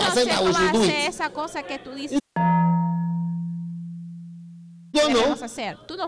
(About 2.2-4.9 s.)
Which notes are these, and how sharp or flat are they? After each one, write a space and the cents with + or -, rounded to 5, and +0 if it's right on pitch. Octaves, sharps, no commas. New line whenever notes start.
F3 -45 A#5 +0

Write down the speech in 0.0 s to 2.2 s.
are saying that we should do it. esa cosa que tú dices You